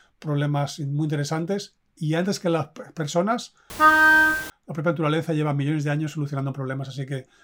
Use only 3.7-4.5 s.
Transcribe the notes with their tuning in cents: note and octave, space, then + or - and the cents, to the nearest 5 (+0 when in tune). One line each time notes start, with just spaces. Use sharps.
D#4 +5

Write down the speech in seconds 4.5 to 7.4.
la propia naturaleza lleva millones de años solucionando problemas, así que